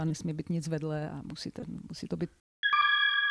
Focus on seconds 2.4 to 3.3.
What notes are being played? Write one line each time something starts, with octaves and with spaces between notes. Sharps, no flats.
G#6
D6
G#6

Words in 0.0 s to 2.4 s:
a nesmí být nic vedle a musí, ten, musí to být